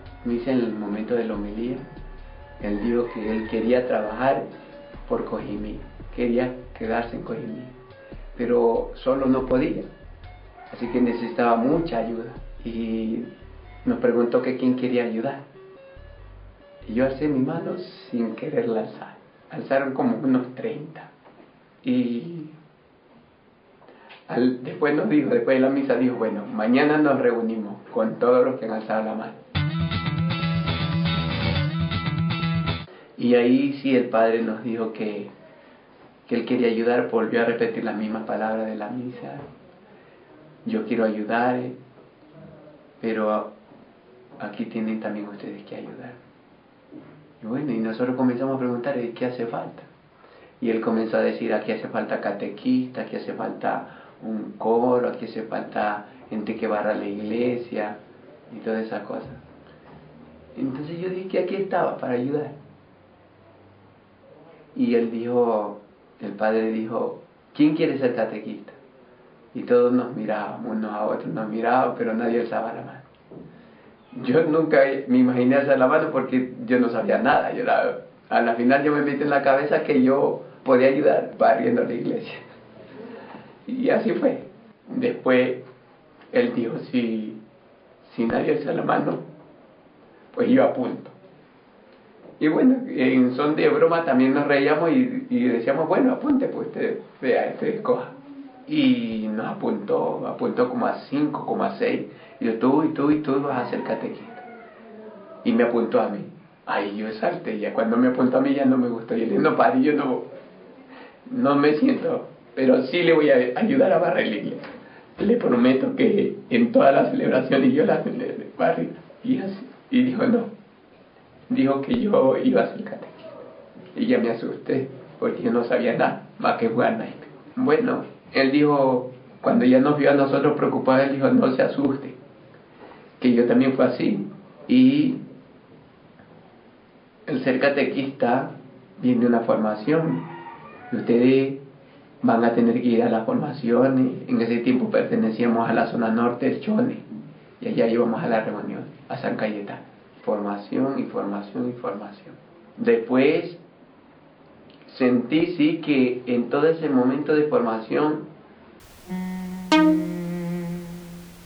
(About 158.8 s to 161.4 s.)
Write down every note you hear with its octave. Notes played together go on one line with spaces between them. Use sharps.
F#3
F3 D#4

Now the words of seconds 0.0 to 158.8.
misa, en el momento de la homilía, él dijo que él quería trabajar por Cojimí, quería quedarse en Cojimí, pero solo no podía Así que necesitaba mucha ayuda. Y nos preguntó que quién quería ayudar. Y yo alcé mi mano sin quererla alzar. Alzaron como unos 30. Y después nos dijo, después de la misa dijo, bueno, mañana nos reunimos con todos los que han alzado la mano. Y ahí sí el Padre nos dijo que, que Él quería ayudar, volvió a repetir las mismas palabras de la misa yo quiero ayudar, eh, pero aquí tienen también ustedes que ayudar. Y bueno, y nosotros comenzamos a preguntar, ¿qué hace falta? Y él comenzó a decir, aquí hace falta catequista, aquí hace falta un coro, aquí hace falta gente que barra la iglesia y todas esas cosas. Entonces yo dije que aquí estaba para ayudar. Y él dijo, el padre dijo, ¿quién quiere ser catequista? y todos nos mirábamos unos a otros, nos mirábamos, pero nadie alzaba la mano. Yo nunca me imaginé alzar la mano porque yo no sabía nada. Yo a la final yo me metí en la cabeza que yo podía ayudar barriendo la iglesia. Y así fue. Después él dijo, si, si nadie alza la mano, pues yo apunto. Y bueno, en son de broma también nos reíamos y, y decíamos, bueno, apunte, pues usted vea, este escoja y nos apuntó, apuntó como a 5, como a 6. Y yo, tú y tú y tú vas a ser catequista. Y me apuntó a mí. Ahí yo salté, ya cuando me apuntó a mí ya no me gustó. Y le no, padre, yo no, no me siento, pero sí le voy a ayudar a barrer la iglesia. Le prometo que en todas las celebraciones yo la barrio. Y así. Y dijo, no. Dijo que yo iba a ser catequista. Y ya me asusté, porque yo no sabía nada, más que jugar naipe. Bueno, él dijo, cuando ya nos vio a nosotros preocupados, él dijo, no se asuste, que yo también fue así. Y el ser catequista viene de una formación. Ustedes van a tener que ir a la formación. En ese tiempo pertenecíamos a la zona norte del Chone. Y allá íbamos a la reunión, a San Cayetano. Formación y formación y formación. Después sentí sí que en todo ese momento de formación